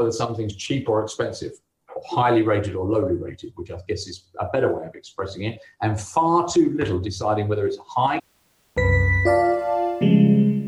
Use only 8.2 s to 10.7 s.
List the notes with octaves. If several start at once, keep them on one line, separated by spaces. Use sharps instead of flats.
C2 F#2 B4 B6
F4 D5 F5 A5
C#3 F3 G3 G#3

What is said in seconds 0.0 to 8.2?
whether something's cheap or expensive, or highly rated or lowly rated, which I guess is a better way of expressing it, and far too little deciding whether it's a high